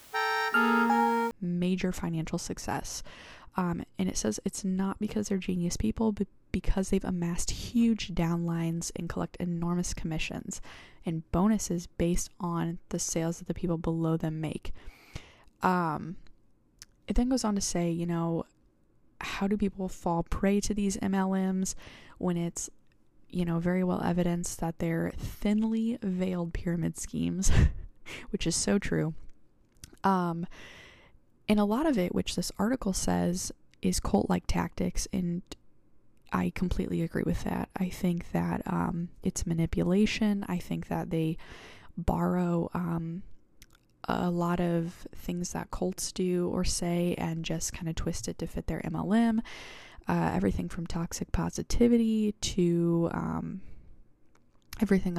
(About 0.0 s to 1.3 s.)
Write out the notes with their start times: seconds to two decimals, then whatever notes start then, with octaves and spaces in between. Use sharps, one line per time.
0.14 A4 G5 A#5
0.54 A#3 G#4 A4 F6
0.90 A#4 G#5